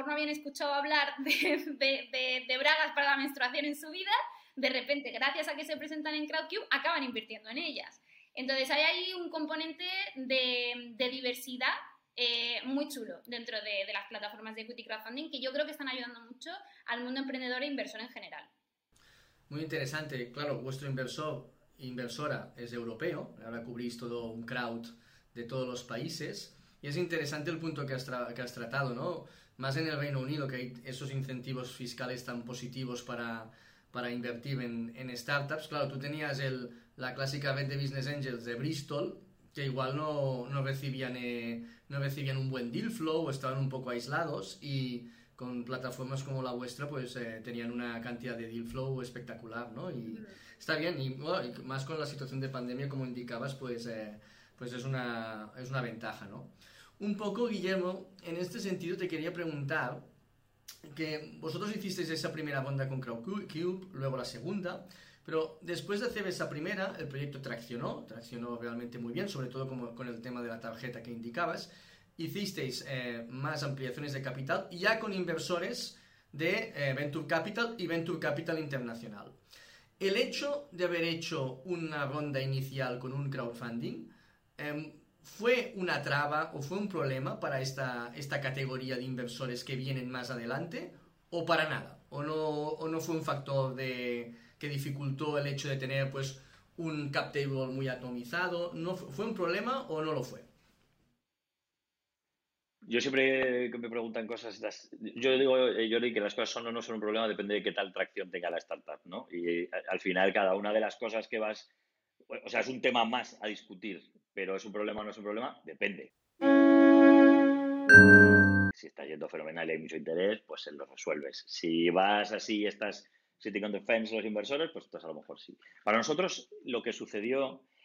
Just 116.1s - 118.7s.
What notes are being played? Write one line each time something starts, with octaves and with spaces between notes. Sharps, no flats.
C#4 E4
G2 G#3 C4 G6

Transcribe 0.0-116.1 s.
no habían escuchado hablar de, de bragas para la menstruación en su vida, de repente, gracias a que se presentan en CrowdCube, acaban invirtiendo en ellas. Entonces, hay ahí un componente de, diversidad eh, muy chulo dentro de, las plataformas de equity crowdfunding que yo creo que están ayudando mucho al mundo emprendedor e inversor en general. Muy interesante. Claro, vuestro inversor, inversora es europeo, ahora cubrís todo un crowd de todos los países. Y es interesante el punto que has, que has tratado, ¿no? Más en el Reino Unido, que hay esos incentivos fiscales tan positivos para, para invertir en, startups. Claro, tú tenías el, la clásica red de Business Angels de Bristol, que igual no, no recibían, eh, no recibían un buen deal flow estaban un poco aislados y con plataformas como la vuestra pues eh, tenían una cantidad de deal flow espectacular, ¿no? Y está bien, y, más con la situación de pandemia como indicabas pues, eh, pues es, una, es una ventaja, ¿no? Un poco, Guillermo, en este sentido te quería preguntar, que vosotros hicisteis esa primera ronda con CrowdCube, luego la segunda, pero después de hacer esa primera, el proyecto traccionó, traccionó realmente muy bien, sobre todo como, con el tema de la tarjeta que indicabas. Hicisteis eh, más ampliaciones de capital, ya con inversores de eh, Venture Capital y Venture Capital Internacional. El hecho de haber hecho una ronda inicial con un crowdfunding, em, ¿Fue una traba o fue un problema para esta, esta categoría de inversores que vienen más adelante? ¿O para nada? ¿O no, o no fue un factor de, que dificultó el hecho de tener pues, un cap table muy atomizado? ¿No, ¿Fue un problema o no lo fue? Yo siempre que me preguntan cosas, yo digo, eh, yo digo que las cosas son o no son un problema, depende de qué tal tracción tenga la startup, ¿no? Y al final cada una de las cosas que vas o sea, es un tema más a discutir, pero ¿es un problema o no es un problema? Depende.